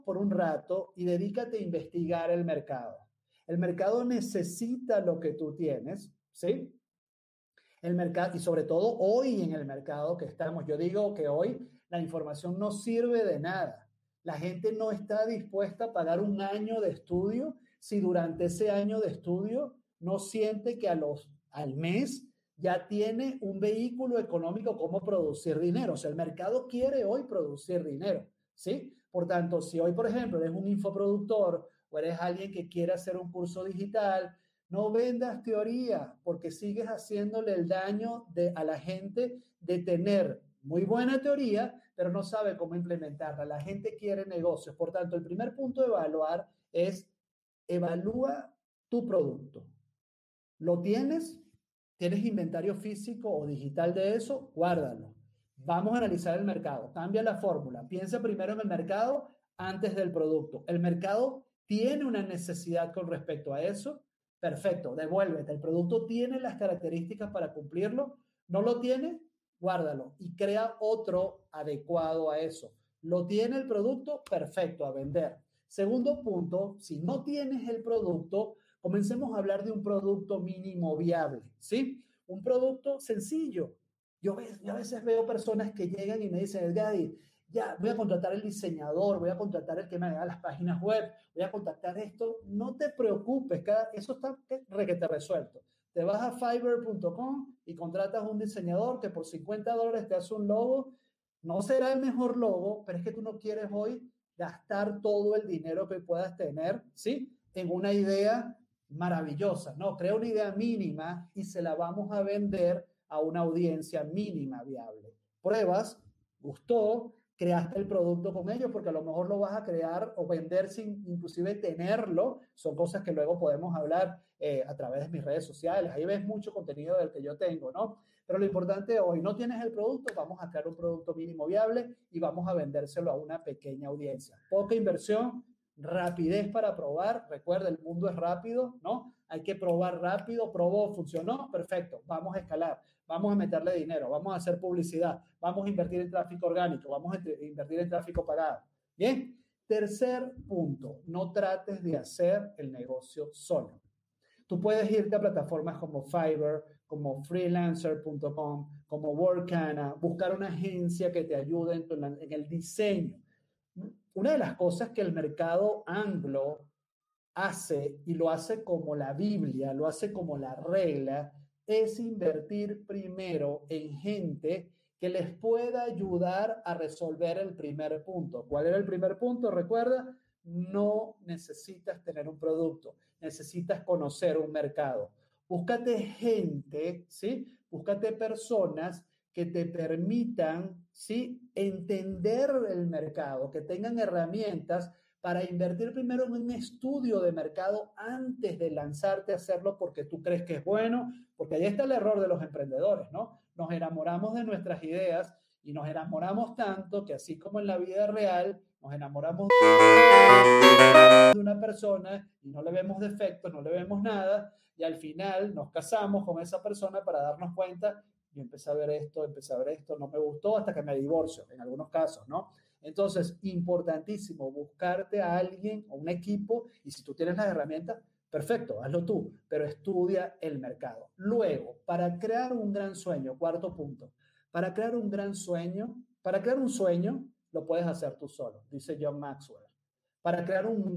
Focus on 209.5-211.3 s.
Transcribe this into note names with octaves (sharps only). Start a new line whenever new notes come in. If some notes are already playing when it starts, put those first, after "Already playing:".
Already playing: B4
A2
A2
A#3
G3
B2
B2
C3 C#5
C3
C3 D#5
C3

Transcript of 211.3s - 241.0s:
de una persona y no le vemos defectos, no le vemos nada, y al final nos casamos con esa persona para darnos cuenta, y empecé a ver esto, empecé a ver esto, no me gustó hasta que me divorcio, en algunos casos, ¿no? Entonces, importantísimo buscarte a alguien o un equipo y si tú tienes las herramientas, perfecto, hazlo tú, pero estudia el mercado. Luego, para crear un gran sueño, cuarto punto, para crear un gran sueño, para crear un sueño, lo puedes hacer tú solo, dice John Maxwell. Para crear un